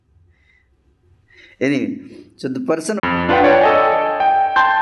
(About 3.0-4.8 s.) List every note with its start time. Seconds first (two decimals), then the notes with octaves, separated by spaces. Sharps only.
3.03 F2
3.29 D4 F4 B4 F#5 G5
3.44 C#5 D5 G5
3.61 A4 D#5 G#5
4.20 G5
4.56 A5 C6 G6